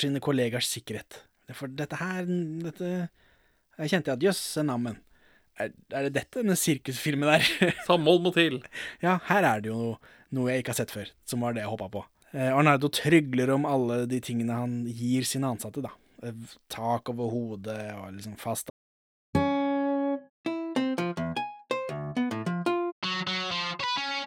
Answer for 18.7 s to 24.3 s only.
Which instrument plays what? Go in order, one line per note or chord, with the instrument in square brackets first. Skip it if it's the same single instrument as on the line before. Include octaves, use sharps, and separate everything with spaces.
[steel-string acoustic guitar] C#4
[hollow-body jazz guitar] E4
C4
F3
E2
G#5
C5
D2
B3
A2
F3
F4
[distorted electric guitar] F#3
F#3
F3
B4 C#5
C#4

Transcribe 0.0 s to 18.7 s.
sine kollegers sikkerhet. For dette her dette Jeg kjente at jøss, nammen. Er, er det dette, denne sirkusfilmen der? Samhold må til. Ja, her er det jo noe, noe jeg ikke har sett før, som var det jeg håpa på. Eh, Arnardo trygler om alle de tingene han gir sine ansatte, da. Eh, Tak over hodet og liksom fast